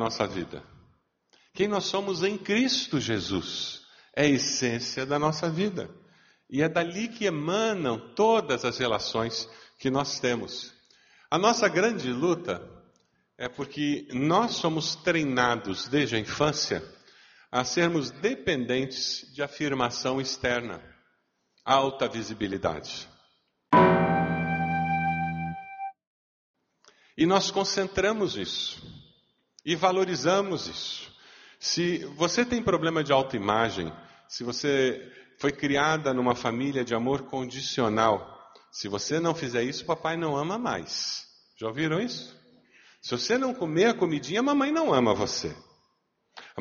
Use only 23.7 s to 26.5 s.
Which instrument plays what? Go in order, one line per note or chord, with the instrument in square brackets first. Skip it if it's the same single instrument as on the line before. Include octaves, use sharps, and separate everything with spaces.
[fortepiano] A#1 F#3 [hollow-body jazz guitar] E2 D4 [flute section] G5 [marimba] B5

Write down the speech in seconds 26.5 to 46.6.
E nós concentramos isso e valorizamos isso. Se você tem problema de autoimagem, se você foi criada numa família de amor condicional, se você não fizer isso, papai não ama mais. Já ouviram isso? Se você não comer a comidinha, a mamãe não ama você. A